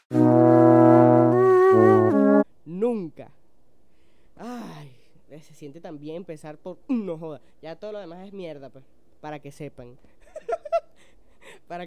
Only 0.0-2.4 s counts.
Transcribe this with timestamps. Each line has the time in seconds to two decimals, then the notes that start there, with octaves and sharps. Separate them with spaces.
0.12 B2 D#4
0.32 E4
1.32 F#4
1.72 A2
2.11 G#3 C#4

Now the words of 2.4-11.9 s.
nunca. Ay, se siente tan bien empezar por no joda. Ya todo lo demás es mierda, pues, para que sepan. para